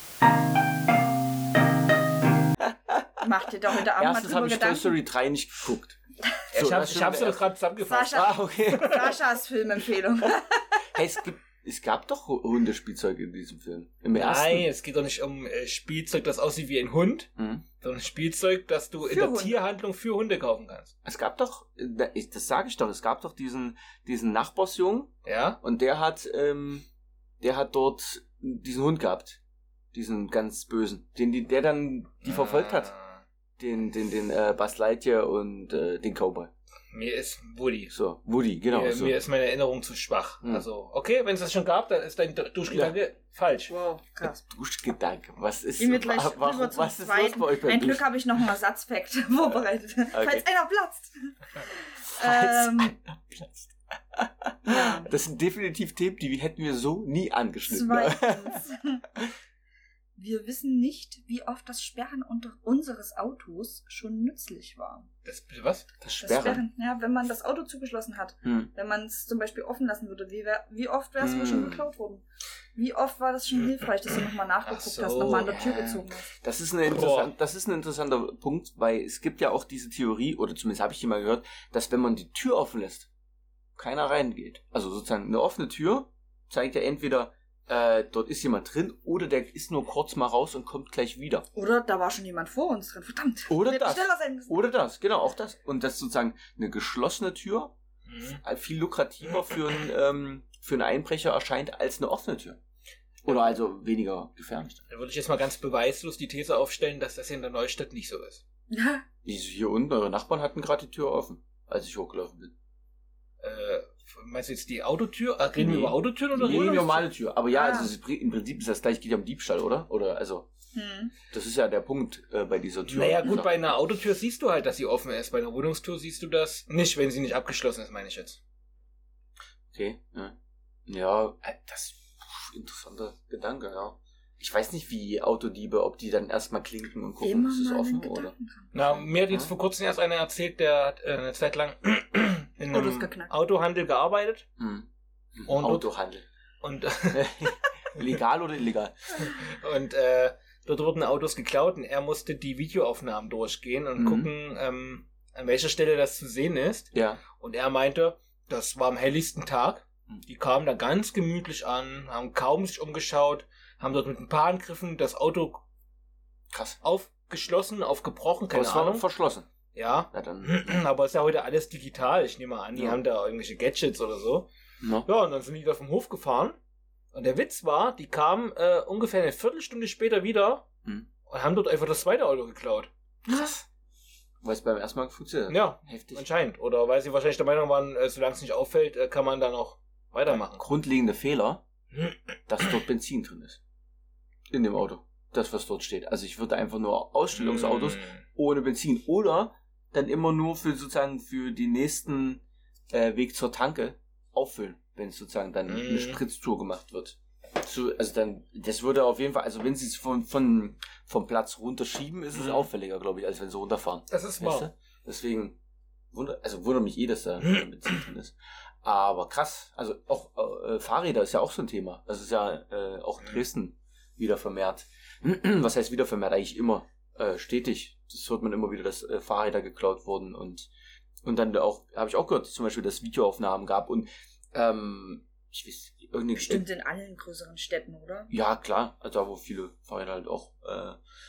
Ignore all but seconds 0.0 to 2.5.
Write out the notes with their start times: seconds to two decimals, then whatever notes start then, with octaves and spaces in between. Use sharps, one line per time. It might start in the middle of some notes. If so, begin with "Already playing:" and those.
0.22 C3 D#3 A#3 A#5
0.55 G5
0.88 D#3 A#3 F5
0.94 C3
1.55 C3 D#3 A#3 D#5
1.89 D#5
2.22 C3 D#3 A#3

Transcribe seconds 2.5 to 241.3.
Mach dir doch heute Abend mal Erstens habe ich Toy Gedanken. Story 3 nicht geguckt. ich hab, das ich hab's der doch gerade zusammengefasst. Sascha, Ah, okay. Saschas Filmempfehlung. hey, es gibt, es gab doch Hundespielzeug in diesem Film. Im ersten. Nein, es geht doch nicht um äh, Spielzeug, das aussieht wie ein Hund, Mhm. sondern Spielzeug, das du in Für der Hunde. Tierhandlung für Hunde kaufen kannst. Es gab doch, das sage ich doch, es gab doch diesen, diesen Nachbarsjungen Ja? und der hat, ähm, der hat dort diesen Hund gehabt. Diesen ganz bösen, den die, der dann die verfolgt hat. Ah, Den, den, den äh, Buzz Lightyear und äh, den Cowboy. Mir ist Woody. So, Woody, genau. mir, so. mir ist meine Erinnerung zu schwach. Hm. Also, okay, wenn es das schon gab, dann ist dein Duschgedanke falsch. Wow, krass. Duschgedanke. Was ist, Gehen wir gleich wa- warum, was ist los zweiten. bei euch beim Ein Glück habe ich noch einen Ersatzfakt vorbereitet. Falls einer platzt. Falls Ähm, einer platzt. Ja. Das sind definitiv Themen, die hätten wir so nie angeschnitten. Zweitens. Wir wissen nicht, wie oft das Sperren unter unseres Autos schon nützlich war. Das, bitte was? Das Das Sperren. Sperren, ja, wenn man das Auto zugeschlossen hat, Hm. wenn man es zum Beispiel offen lassen würde, wie, wär, wie oft wäre es wohl schon Hm. geklaut worden? Wie oft war das schon hilfreich, dass du nochmal nachgeguckt Ach so, hast, nochmal an der Tür gezogen hast? Das ist, eine interessant, das ist ein interessanter Punkt, weil es gibt ja auch diese Theorie, oder zumindest habe ich die mal gehört, dass wenn man die Tür offen lässt, keiner reingeht. Also sozusagen eine offene Tür zeigt ja entweder, äh, dort ist jemand drin, oder der ist nur kurz mal raus und kommt gleich wieder. Oder da war schon jemand vor uns drin, verdammt. Oder das. schneller sein müssen. Oder das, genau, auch das. Und das ist sozusagen eine geschlossene Tür Mhm. äh, viel lukrativer für einen, ähm, für einen Einbrecher erscheint als eine offene Tür. Oder also weniger gefährlich. Da würde ich jetzt mal ganz beweislos die These aufstellen, dass das in der Neustadt nicht so ist. Diese hier unten, eure Nachbarn hatten gerade die Tür offen, als ich hochgelaufen bin. Äh, meinst du jetzt die Autotür? Äh, reden wir Nee. über Autotüren oder Nee, reden wir normale Tür. Aber ja, Ah. also ist, im Prinzip ist das gleich, geht ja um Diebstahl, oder? Oder also, Hm. das ist ja der Punkt äh, bei dieser Tür. Naja, gut, Ja. bei einer Autotür siehst du halt, dass sie offen ist. Bei einer Wohnungstür siehst du das nicht, wenn sie nicht abgeschlossen ist, meine ich jetzt. Okay, ja. Ja, äh, das pff, interessanter Gedanke, ja. Ich weiß nicht, wie Autodiebe, ob die dann erstmal klinken und gucken, Immer ist es offen oder. Na, mir hat jetzt Ja. vor kurzem erst einer erzählt, der hat äh, eine Zeit lang in Autos einem geknackt. Autohandel gearbeitet Hm. Und- Autohandel. und, Legal oder illegal? und äh, dort wurden Autos geklaut und er musste die Videoaufnahmen durchgehen und Mhm. gucken, ähm, an welcher Stelle das zu sehen ist. Ja. Und er meinte, das war am helllichsten Tag. Mhm. Die kamen da ganz gemütlich an, haben kaum sich umgeschaut, haben dort mit ein paar Angriffen das Auto Krass. aufgeschlossen, aufgebrochen, Aber keine es war Ahnung. verschlossen. Ja. Ja, dann. Aber ist ja heute alles digital. Ich nehme an, die Ja. haben da irgendwelche Gadgets oder so. No. Ja, und dann sind die da vom Hof gefahren. Und der Witz war, die kamen äh, ungefähr eine Viertelstunde später wieder Hm. und haben dort einfach das zweite Auto geklaut. Krass. Weil es beim ersten Mal funktioniert. hat. Ja, Heftig. anscheinend. Oder weil sie wahrscheinlich der Meinung waren, äh, solange es nicht auffällt, äh, kann man da noch weitermachen. Grundlegende Fehler, dass dort Benzin drin ist. In dem Auto. Das, was dort steht. Also ich würde einfach nur Ausstellungsautos Mm. ohne Benzin. Oder dann immer nur für sozusagen für die nächsten äh, Weg zur Tanke auffüllen, wenn es sozusagen dann Mhm. eine Spritztour gemacht wird. So, also dann, das würde auf jeden Fall, also wenn sie es von, von, vom Platz runterschieben, ist es Mhm. auffälliger, glaube ich, als wenn sie runterfahren. Das ist Weißt wahr. du? Deswegen, wunder, also wundert mich eh, dass da Benzin drin ist. Aber krass, also auch äh, Fahrräder ist ja auch so ein Thema. Das ist ja äh, auch Mhm. Dresden wieder vermehrt. Was heißt wieder vermehrt? Eigentlich immer äh, stetig. Das hört man immer wieder, dass äh, Fahrräder geklaut wurden und und dann auch habe ich auch gehört, zum Beispiel, dass es Videoaufnahmen gab und ähm, ich weiß irgendeine Bestimmt in allen größeren Städten, oder? ja, klar, also da wo viele Fahrräder halt auch äh,